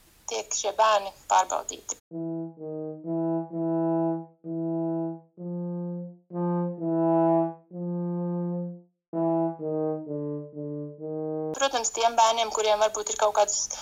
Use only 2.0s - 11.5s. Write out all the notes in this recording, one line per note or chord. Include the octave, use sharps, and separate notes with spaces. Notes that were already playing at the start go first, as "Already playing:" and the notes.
E3
D#3
E3
E3
E3
F3
F3
E3
F3
E3
D#3
D3
D3
D#3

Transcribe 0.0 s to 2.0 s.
tiek šie bērni pārbaudīti.